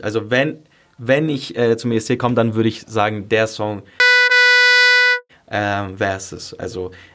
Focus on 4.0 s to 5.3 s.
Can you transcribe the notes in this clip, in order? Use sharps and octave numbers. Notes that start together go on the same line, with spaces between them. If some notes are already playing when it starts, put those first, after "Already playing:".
Already playing: B4
B4